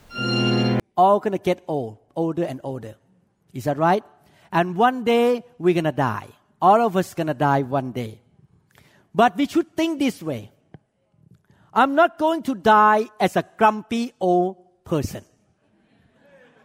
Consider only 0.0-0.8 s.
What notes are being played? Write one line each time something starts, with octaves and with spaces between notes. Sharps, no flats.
B2 G#3 C4 F4 F6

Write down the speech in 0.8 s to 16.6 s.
all gonna get old, older and older. Is that right? And one day we're gonna die. All of us gonna die one day. But we should think this way. I'm not going to die as a grumpy old person.